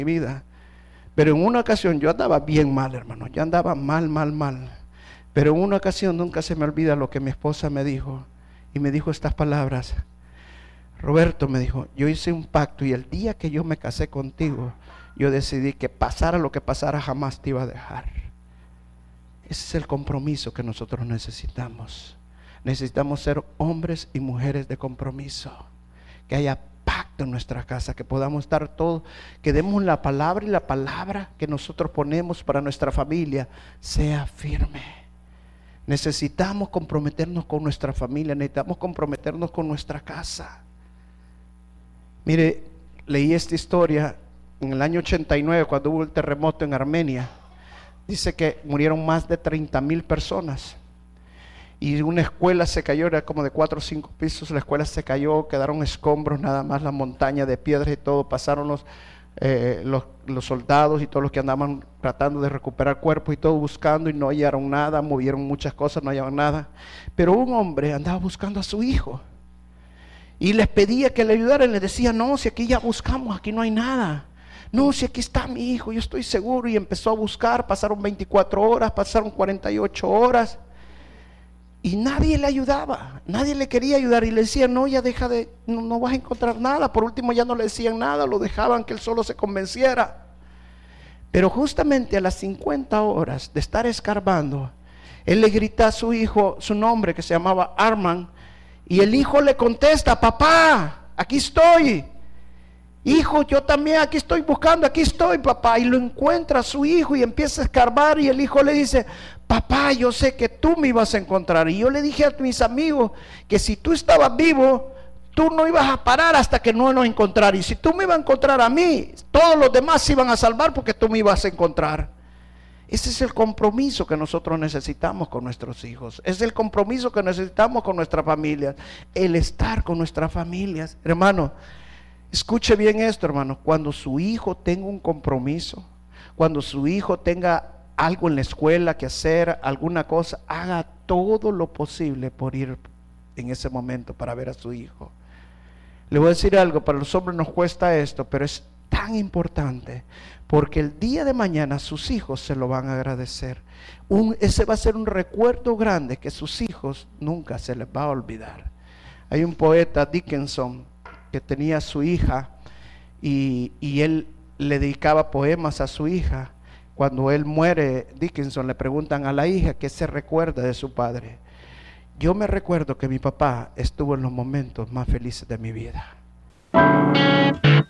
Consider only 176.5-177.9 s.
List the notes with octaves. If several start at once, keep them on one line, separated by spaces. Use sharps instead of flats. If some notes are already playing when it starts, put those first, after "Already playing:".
F#2 B2 D3 E5 B5 G6
C#4
C#2 D3 E3